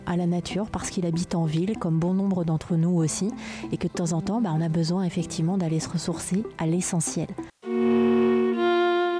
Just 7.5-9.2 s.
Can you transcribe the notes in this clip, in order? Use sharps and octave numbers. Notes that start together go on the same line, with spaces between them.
A#3 F#4
F4